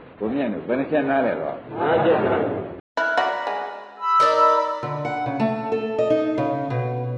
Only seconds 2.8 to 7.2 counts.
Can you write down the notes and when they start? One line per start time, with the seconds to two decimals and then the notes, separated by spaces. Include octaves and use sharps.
2.97 E4 F6 F#6 G#6
3.17 F#4 D5 A#5 B5
3.47 G#3
3.98 B5 E6
4.20 D#4 A#4 D5
4.83 D3
5.05 F#5
5.26 C#3
5.40 A3
5.72 A4
5.98 D#5
6.10 D#4
6.38 C#3
6.70 B2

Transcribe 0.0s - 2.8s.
ကိုမြင့်တို့ဘယ်နှချက်နားလဲတော့အားကျက်တာ